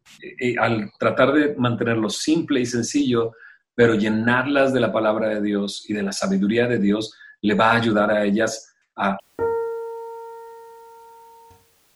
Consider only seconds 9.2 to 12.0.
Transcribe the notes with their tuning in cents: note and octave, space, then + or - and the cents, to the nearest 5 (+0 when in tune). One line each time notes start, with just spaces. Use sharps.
A#4 -25